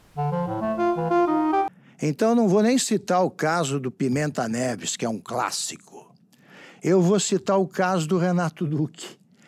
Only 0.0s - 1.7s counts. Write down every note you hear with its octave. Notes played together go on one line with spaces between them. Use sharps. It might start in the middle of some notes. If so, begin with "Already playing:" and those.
D3
F3
A2
A3
F4
E3
F4
D#4
G4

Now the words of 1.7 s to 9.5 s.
Então não vou nem citar o caso do Pimenta Neves, que é um clássico. Eu vou citar o caso do Renato Duque.